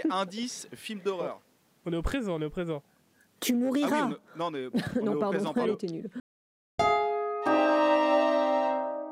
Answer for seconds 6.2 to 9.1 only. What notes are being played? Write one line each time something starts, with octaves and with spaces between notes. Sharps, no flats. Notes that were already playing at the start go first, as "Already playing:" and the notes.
G#4 F5
C4 D#4 G4 D5 E5 A#5